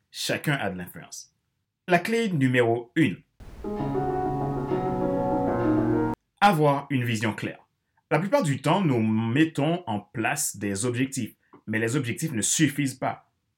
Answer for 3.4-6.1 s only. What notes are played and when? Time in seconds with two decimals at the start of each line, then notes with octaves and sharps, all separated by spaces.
3.64 G#3
3.79 C#3
3.95 F#4
4.10 F#4
4.25 C#3
4.41 C#3
4.56 B2
4.71 F#3
4.85 B2
5.01 C#4
5.16 B2
5.31 C#4
5.47 A#2
5.62 D#4
5.77 A#2
5.93 A#4